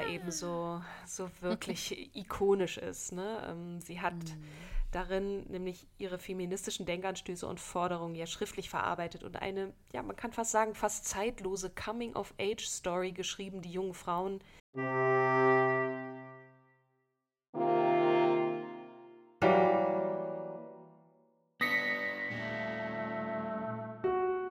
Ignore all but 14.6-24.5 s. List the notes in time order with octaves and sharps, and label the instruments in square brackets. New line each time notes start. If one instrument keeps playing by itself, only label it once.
[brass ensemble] C3 [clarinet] G4
[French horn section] C3 D#3 A#3 F4
[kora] E3 F#3 G3 A#3
[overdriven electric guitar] B3 D4 [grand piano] D#6 [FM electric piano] A#6 B6 C#7
[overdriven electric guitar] A#2 G3 [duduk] A3
[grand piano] F#4